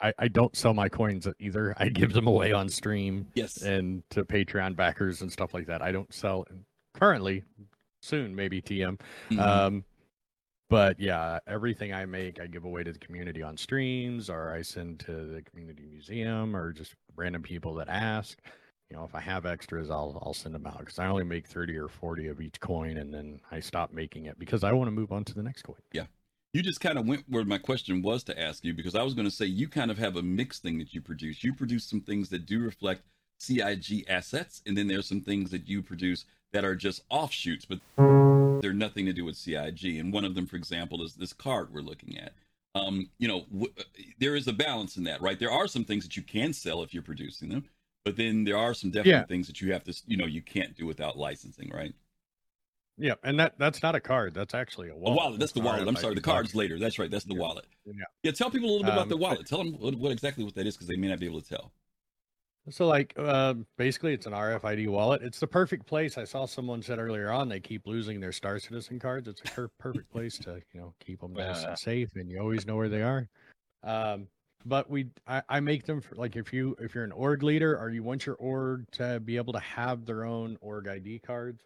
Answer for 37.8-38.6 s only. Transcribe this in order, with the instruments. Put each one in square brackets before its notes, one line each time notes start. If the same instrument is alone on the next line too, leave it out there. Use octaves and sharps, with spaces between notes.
[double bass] C#3